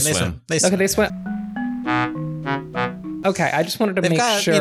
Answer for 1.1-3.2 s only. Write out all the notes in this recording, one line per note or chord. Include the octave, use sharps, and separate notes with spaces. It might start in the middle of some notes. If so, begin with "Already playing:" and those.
Already playing: F#3
G#3
B3
B2 D#4
D#3
C#3 F#4
B2 F#3
D#4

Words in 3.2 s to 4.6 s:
Okay, I just wanted to They've make got, you sure.